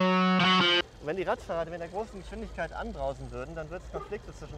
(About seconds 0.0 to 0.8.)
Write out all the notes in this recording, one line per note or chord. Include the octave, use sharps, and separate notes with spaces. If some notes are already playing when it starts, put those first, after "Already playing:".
Already playing: F#3
F3
F#3
F3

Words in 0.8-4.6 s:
Und wenn die Radfahrer mit einer großen Geschwindigkeit anbrausen würden, dann würde es Konflikte zwischen